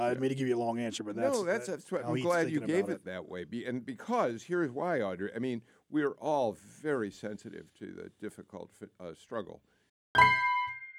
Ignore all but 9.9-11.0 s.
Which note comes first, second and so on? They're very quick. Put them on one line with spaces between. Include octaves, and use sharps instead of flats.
G6 B5 C7